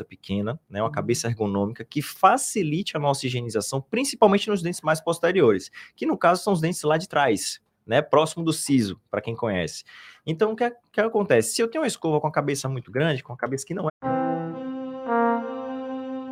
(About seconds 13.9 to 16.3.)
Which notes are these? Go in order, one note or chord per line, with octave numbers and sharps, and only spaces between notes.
E3 C4
C4
A#3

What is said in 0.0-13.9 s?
pequena, né, uma uhum. cabeça ergonômica, que facilite a nossa higienização, principalmente nos dentes mais posteriores, que no caso são os dentes dentes lá de trás, né, próximo do siso, para quem conhece. Então, o que, que acontece? Se eu tenho uma escova com a cabeça muito grande, com a cabeça que não